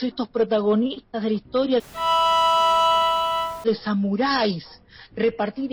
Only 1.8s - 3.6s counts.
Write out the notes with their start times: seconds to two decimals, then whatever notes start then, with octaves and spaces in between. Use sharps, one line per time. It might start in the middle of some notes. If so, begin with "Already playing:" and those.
1.98 E5 B5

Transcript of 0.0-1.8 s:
estos protagonistas de la historia